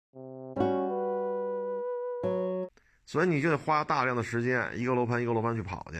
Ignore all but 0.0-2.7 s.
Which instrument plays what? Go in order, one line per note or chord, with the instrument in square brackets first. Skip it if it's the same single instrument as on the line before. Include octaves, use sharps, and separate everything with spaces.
[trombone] C3
[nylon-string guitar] G3 F#4 [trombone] C#4
[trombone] B4
[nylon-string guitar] F#3